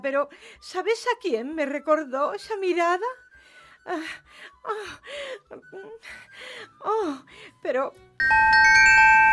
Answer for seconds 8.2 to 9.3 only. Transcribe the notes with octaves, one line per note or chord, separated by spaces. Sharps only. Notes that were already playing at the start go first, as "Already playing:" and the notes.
Already playing: G6 A#6
A5
G6 A#6
C#7
G6 D7
E7
A5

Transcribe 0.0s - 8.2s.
pero ¿sabes a quién me recordó esa mirada? Ah, ah, oh, pero,